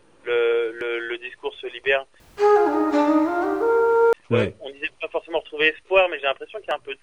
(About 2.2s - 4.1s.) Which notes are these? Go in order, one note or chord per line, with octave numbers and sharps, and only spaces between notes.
G#4
F4
D4
D#4
D4
D#4
F4
G4
A#4